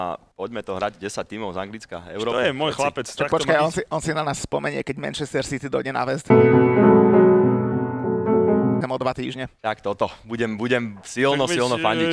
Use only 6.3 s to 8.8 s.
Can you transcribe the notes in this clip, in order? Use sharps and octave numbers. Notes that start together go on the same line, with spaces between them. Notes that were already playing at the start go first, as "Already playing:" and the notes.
Already playing: B2 A3 B3
B2
G#3
F#3 A3
F#3 G#3
B2
B2
F#3 A3
A3
F#3
G#3
B2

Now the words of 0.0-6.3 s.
poďme to hrať 10 tímov z Anglicka. To Európa. je môj chlapec. Tak počkaj, on si, on si na nás spomenie, keď Manchester City dojde na West